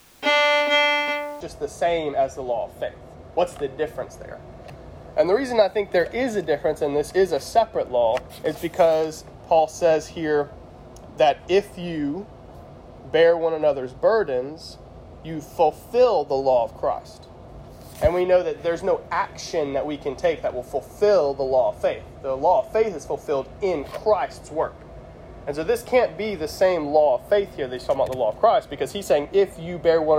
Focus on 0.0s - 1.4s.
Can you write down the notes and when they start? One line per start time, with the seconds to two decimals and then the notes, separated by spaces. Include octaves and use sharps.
0.23 D4
0.69 D4